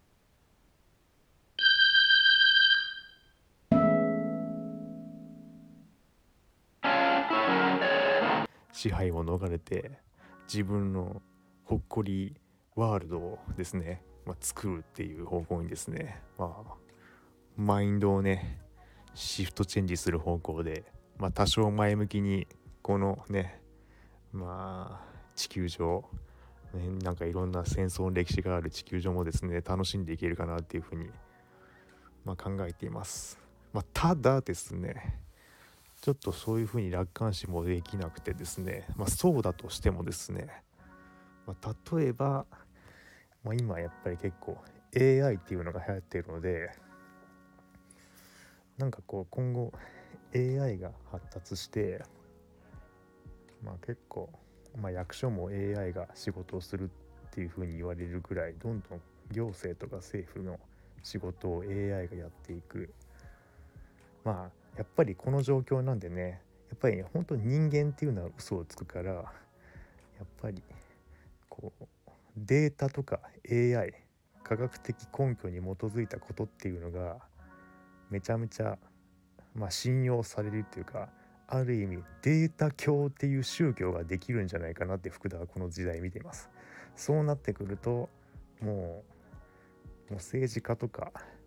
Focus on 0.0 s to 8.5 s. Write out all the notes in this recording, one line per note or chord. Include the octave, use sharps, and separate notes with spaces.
G6
E3 G#3 A3 B3 C#4 E5
C#4 D4 F4
E4 C#5
D3 F#3 C#4 A#4
E3 G#3 F4 G4 C#5 D5
A2 C3 D#3 A#3